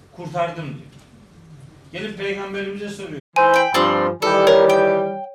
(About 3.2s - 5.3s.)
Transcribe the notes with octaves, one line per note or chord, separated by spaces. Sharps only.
E3 E4 C5 G#5
G5 B5
G2 F3 C4 D4 C6
D#3 E3 G3 A4
A#4 C#5
G5